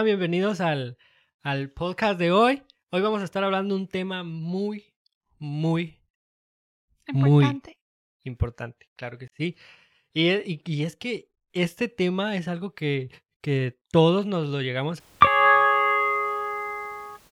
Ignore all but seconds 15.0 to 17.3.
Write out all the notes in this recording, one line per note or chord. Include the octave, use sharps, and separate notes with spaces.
G#4 C#5 D6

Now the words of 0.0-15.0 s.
bienvenidos al, al podcast de hoy. Hoy vamos a estar hablando de un tema muy, muy muy Importante. importante, claro que sí. Y, e- y- y es que este tema es algo que, que todos nos lo llegamos